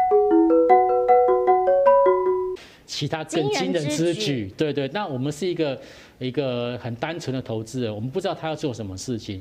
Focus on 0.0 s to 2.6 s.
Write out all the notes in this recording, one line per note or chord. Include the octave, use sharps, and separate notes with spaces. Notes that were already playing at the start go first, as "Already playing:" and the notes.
Already playing: F#5
G#4
E4
B4
F#4 F#5
B4
B4 F#5
F#4
F#4 F#5
C#5
C#5 B5
F#4
F#4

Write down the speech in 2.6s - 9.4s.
其他更惊人之举，对对，那我们是一个一个很单纯的投资人，我们不知道他要做什么事情。